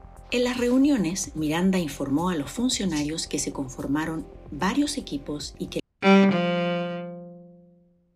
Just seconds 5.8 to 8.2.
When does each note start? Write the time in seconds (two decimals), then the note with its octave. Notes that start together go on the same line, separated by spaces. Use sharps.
6.03 G3
6.32 F3